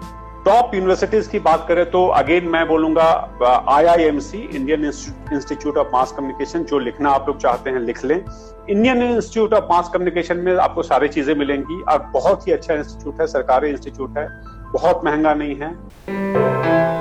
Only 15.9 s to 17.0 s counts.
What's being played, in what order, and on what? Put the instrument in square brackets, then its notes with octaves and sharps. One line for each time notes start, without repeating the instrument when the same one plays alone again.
[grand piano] G3
[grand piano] C3 [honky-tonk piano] A4 C5
[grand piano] E3